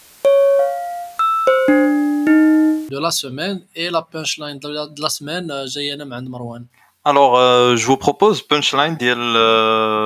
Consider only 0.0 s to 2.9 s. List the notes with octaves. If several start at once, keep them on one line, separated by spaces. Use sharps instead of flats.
C#5
F5
E6
C5
D4
D#4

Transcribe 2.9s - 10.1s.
de la semaine, et la punchline de la, de la semaine, Jayana Marwan. Alors, euh, je vous propose punchline ديال